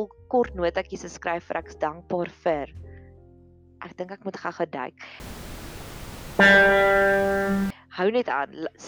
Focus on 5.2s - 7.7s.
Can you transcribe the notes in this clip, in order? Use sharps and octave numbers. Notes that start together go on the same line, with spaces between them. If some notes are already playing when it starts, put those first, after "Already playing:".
G3